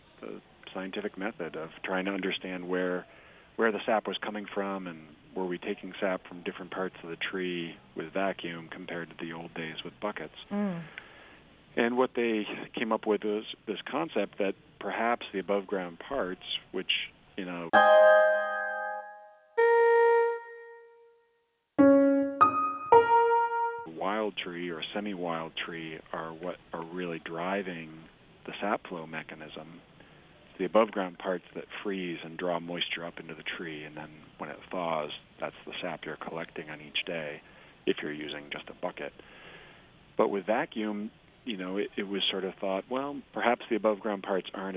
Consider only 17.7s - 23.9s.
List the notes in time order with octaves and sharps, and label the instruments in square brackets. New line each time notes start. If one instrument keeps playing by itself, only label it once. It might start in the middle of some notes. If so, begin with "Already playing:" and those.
[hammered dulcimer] C5 D#5 G5 G#5
[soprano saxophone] A#4
[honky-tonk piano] C#4
D#6
A#4